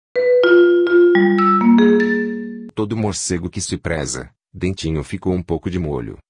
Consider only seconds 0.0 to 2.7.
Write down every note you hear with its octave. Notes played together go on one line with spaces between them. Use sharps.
B4
F4
F4
G3
E6
A#3
G#4
A6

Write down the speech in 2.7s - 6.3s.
todo morcego que se preza, Dentinho ficou um pouco de molho,